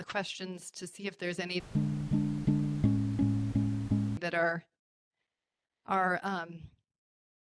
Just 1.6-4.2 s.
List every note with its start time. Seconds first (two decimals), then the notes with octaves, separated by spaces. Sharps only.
1.75 D3 G#3 D4
2.11 D3 G#3 D4
2.47 D3 G#3 D4
2.84 A2 G#3 C#4
3.19 A2 G#3 C#4
3.55 A2 G#3 C#4
3.91 A2 G#3 C#4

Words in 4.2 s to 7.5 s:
that are are um